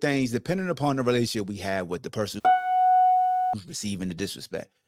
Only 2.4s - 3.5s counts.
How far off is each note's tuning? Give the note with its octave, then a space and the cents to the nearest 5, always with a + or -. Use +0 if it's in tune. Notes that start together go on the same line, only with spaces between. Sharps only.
F#5 -5